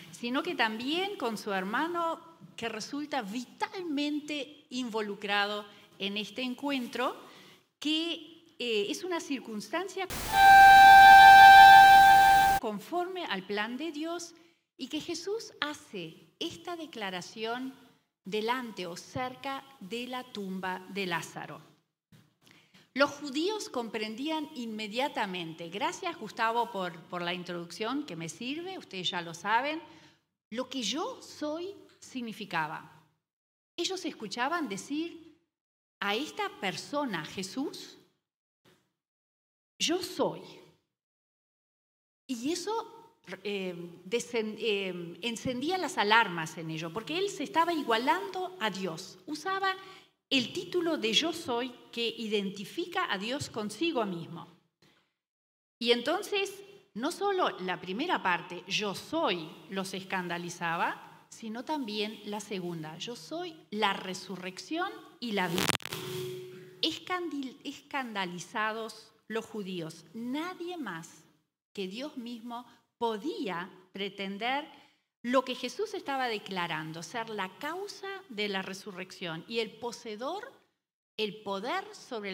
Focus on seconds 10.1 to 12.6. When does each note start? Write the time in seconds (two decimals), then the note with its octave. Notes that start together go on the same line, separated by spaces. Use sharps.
10.33 G5 A5